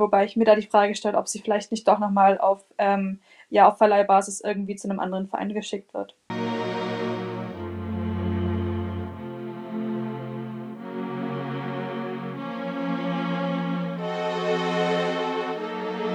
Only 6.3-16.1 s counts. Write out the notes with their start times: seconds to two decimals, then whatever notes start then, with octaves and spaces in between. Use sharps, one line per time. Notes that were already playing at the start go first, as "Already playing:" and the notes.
Already playing: A#2 F#3 A#3 D#4 A#4
7.55 F#2 F3 A3
9.16 C3 F3 A3
10.77 C#3 F#3 A#3
12.38 F3 A#3 C#4
13.99 F3 C4 F#4 A4 D#5
15.59 F#3 A#3 D#4 A4